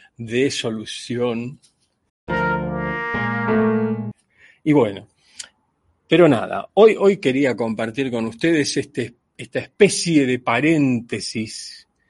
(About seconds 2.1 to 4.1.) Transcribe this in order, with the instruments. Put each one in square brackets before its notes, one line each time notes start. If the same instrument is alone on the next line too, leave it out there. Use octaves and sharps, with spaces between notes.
[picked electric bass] D2 F3 [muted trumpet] A#4
[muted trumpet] A#3
[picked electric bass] A#2 G#3
[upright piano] A3